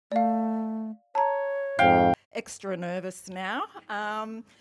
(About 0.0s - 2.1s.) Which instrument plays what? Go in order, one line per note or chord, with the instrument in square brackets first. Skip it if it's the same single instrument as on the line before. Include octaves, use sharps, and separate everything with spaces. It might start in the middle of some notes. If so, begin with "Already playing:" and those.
[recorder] A3 [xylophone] D5 F5
[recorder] C#5 [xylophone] A5 A#5
[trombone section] F2 G#2 [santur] F5 G5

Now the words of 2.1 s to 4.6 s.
extra nervous now. Um,